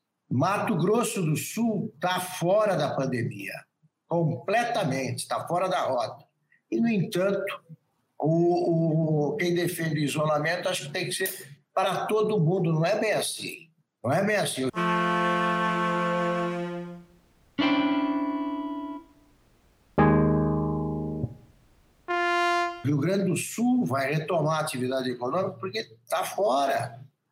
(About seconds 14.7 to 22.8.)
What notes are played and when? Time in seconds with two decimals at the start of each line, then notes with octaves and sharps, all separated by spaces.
14.76 F3 A3
17.59 C#4 D4 E4 C5 G5
19.98 D#2 G#3 D#5 G#5
22.09 F4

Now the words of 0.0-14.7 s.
Mato Grosso do Sul está fora da pandemia, completamente, está fora da rota. E, no entanto, o, o, quem defende o isolamento acho que tem que ser para todo mundo, não é bem assim. Não é bem assim. O